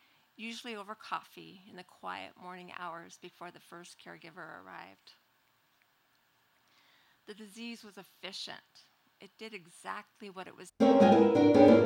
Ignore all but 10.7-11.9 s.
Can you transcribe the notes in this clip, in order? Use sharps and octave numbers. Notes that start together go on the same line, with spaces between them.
C4 C#4 G#4 A#4 C#5 E5
G#3 B3 F4 D#5 G5 G#5
B3 E4 A#4
D4 F#4 A#4
B3 C#4 D4 G4 G#4 A#4
A#3 E4 F4 A4 A#4